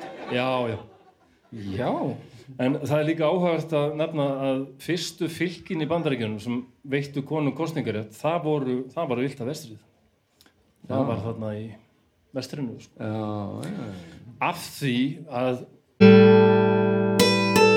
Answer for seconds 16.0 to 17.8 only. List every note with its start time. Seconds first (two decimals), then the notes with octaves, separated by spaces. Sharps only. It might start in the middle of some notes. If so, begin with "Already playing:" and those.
Already playing: A2 G3 A4
17.19 B4
17.56 A4